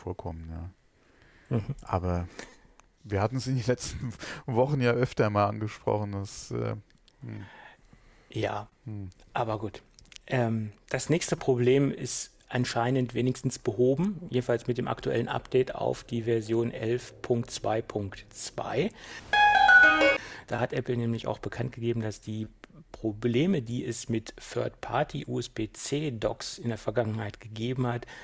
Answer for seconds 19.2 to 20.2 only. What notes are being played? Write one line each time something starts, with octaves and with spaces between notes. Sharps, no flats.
G#5
G5
F#6
D#4
C#5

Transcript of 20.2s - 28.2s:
Da hat Apple nämlich auch bekannt gegeben, dass die Probleme, die es mit Third-Party-USB-C-Docks in der Vergangenheit gegeben hat,